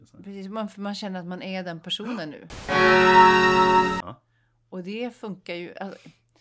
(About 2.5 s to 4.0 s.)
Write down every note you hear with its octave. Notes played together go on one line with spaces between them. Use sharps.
C#3 F#3 A3 C#4 F#4 A#5 E6